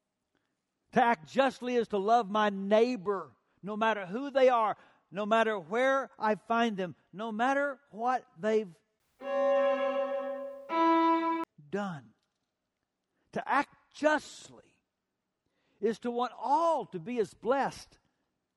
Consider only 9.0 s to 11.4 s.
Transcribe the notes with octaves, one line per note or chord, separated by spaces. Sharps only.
C4 C#5
E4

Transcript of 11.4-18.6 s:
done. To act justly is to want all to be as blessed